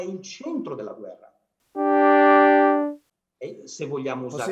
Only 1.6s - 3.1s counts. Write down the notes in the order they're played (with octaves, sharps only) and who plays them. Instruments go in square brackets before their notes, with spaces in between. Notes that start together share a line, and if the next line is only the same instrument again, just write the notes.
[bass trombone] D4 [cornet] G4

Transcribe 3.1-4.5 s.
e se vogliamo usare...